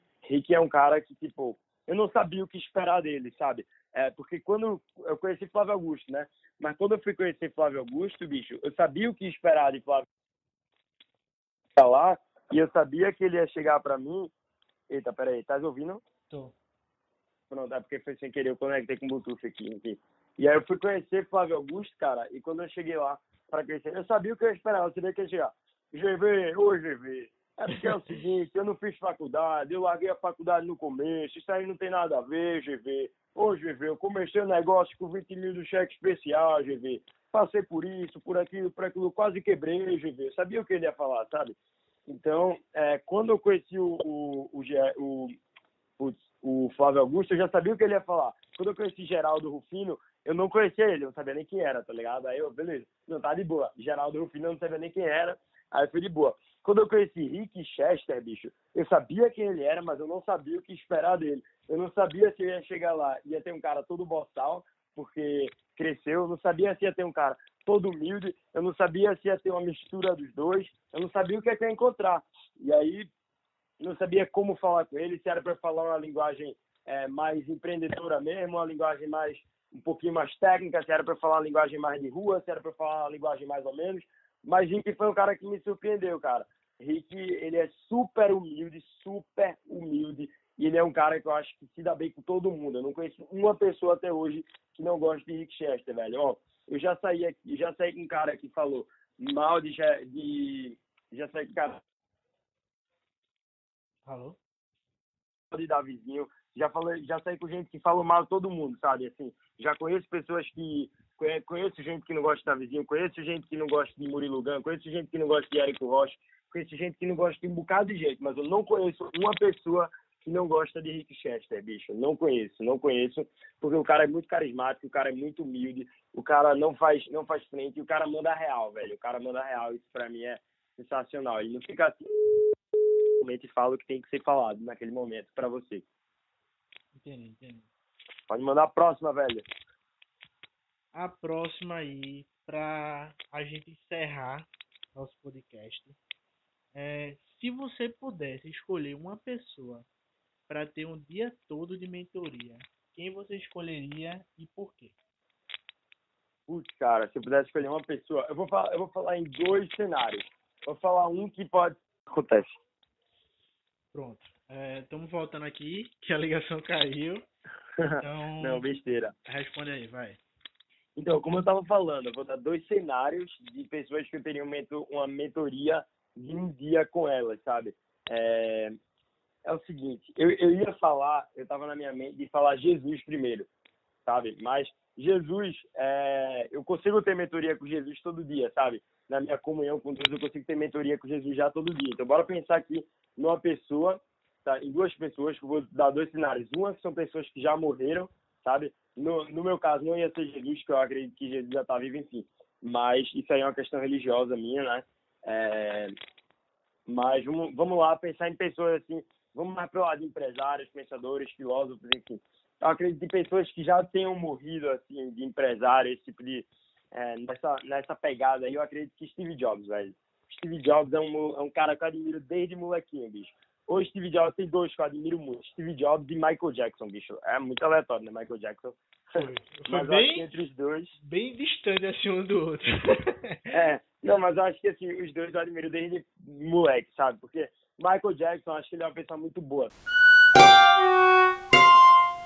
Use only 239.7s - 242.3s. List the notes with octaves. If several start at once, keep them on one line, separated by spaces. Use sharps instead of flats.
F#6
F5 G5 D6
F#4
F5 C6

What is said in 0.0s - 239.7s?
Rick é um cara que, tipo, eu não sabia o que esperar dele, sabe? É, porque quando eu conheci Flávio Augusto, né? Mas quando eu fui conhecer Flávio Augusto, bicho, eu sabia o que esperar de Flávio lá e eu sabia que ele ia chegar pra mim. Eita, peraí, tá ouvindo? Tô. Pronto, é porque foi sem querer, eu conectei com o Bluetooth aqui, enfim. E aí eu fui conhecer Flávio Augusto, cara, e quando eu cheguei lá pra conhecer, eu sabia o que eu ia esperar, eu sabia que ia chegar. GV, ô GV, é porque é o seguinte, eu não fiz faculdade, eu larguei a faculdade no começo, isso aí não tem nada a ver, GV. Ô GV, eu comecei um negócio com 20 mil do cheque especial, GV. Passei por isso, por aquilo, por aquilo, quase quebrei, GV. Sabia o que ele ia falar, sabe? Então, é, quando eu conheci o, o, o, o, o, o Flávio Augusto, eu já sabia o que ele ia falar. Quando eu conheci Geraldo Rufino, eu não conhecia ele, eu não sabia nem quem era, tá ligado? Aí eu, beleza, não, tá de boa. Geraldo Rufino, eu não sabia nem quem era, aí foi de boa. Quando eu conheci Rick Chester, bicho, eu sabia quem ele era, mas eu não sabia o que esperar dele. Eu não sabia se eu ia chegar lá e ia ter um cara todo boçal, porque cresceu, eu não sabia se ia ter um cara todo humilde, eu não sabia se ia ter uma mistura dos dois, eu não sabia o que é ia encontrar. E aí, não sabia como falar com ele, se era para falar uma linguagem é, mais empreendedora mesmo, uma linguagem mais um pouquinho mais técnica, se era para falar uma linguagem mais de rua, se era para falar uma linguagem mais ou menos. Mas Rick foi um cara que me surpreendeu, cara. Rick, ele é super humilde, super humilde, e ele é um cara que eu acho que se dá bem com todo mundo. Eu não conheço uma pessoa até hoje que não gosta de Rick Chester, velho. Ó, eu já saí aqui, já saí com um cara que falou mal de, de já saí com um cara Alô? de Davizinho, já falei, já saí com gente que fala mal de todo mundo, sabe? Assim, já conheço pessoas que conheço gente que não gosta de Davizinho, conheço gente que não gosta de Murilo Gun, conheço gente que não gosta de Érico Rocha, conheço gente que não gosta de um bocado de gente, mas eu não conheço uma pessoa que não gosta de Rick Chester, bicho. Não conheço, não conheço, porque o cara é muito carismático, o cara é muito humilde, o cara não faz, não faz frente, e o cara manda real, velho. O cara manda real, isso pra mim é sensacional. Ele não fica assim, e fala o que tem que ser falado naquele momento para você. Entendi, entendi. Pode mandar a próxima, velho. A próxima aí, pra a gente encerrar nosso podcast. É, se você pudesse escolher uma pessoa para ter um dia todo de mentoria, quem você escolheria e por quê? Putz, cara, se eu pudesse escolher uma pessoa, eu vou falar, eu vou falar em dois cenários. Vou falar um que pode acontece. Pronto. Estamos é, voltando aqui, que a ligação caiu. Então, Não, besteira. Responde aí, vai. Então, como eu estava falando, eu vou dar dois cenários de pessoas que eu teria uma mentoria de um dia com elas, sabe? É, é o seguinte, eu, eu ia falar, eu estava na minha mente de falar Jesus primeiro, sabe? Mas Jesus, é, eu consigo ter mentoria com Jesus todo dia, sabe? Na minha comunhão com Deus, eu consigo ter mentoria com Jesus já todo dia. Então, bora pensar aqui numa pessoa, tá? em duas pessoas, que eu vou dar dois cenários. Uma que são pessoas que já morreram, sabe? No, no meu caso, não ia ser Jesus, que eu acredito que Jesus já está vivo, enfim. Mas isso aí é uma questão religiosa minha, né? É, mas vamos, vamos lá pensar em pessoas assim, vamos mais para o lado de empresários, pensadores, filósofos, enfim. Eu acredito em pessoas que já tenham morrido, assim, de empresário, esse tipo de. É, nessa, nessa pegada aí, eu acredito que Steve Jobs, velho. Steve Jobs é um, é um cara que eu admiro desde molequinho, bicho. O Steve Jobs tem dois que eu admiro muito. Steve Jobs e Michael Jackson, bicho. É muito aleatório, né? Michael Jackson. Foi. Foi bem, entre os dois. Bem distante assim um do outro. é, não, mas eu acho que assim, os dois eu admiro desde moleque, sabe? Porque Michael Jackson, acho que ele é uma pessoa muito boa.